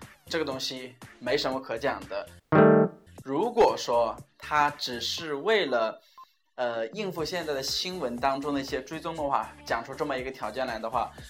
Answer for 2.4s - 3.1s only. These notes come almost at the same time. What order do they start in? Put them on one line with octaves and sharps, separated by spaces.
D#3 G3 A3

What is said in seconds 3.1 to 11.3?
如果说他只是为了呃应付现在的新闻当中的一些追踪的话，讲出这么一个条件来的话，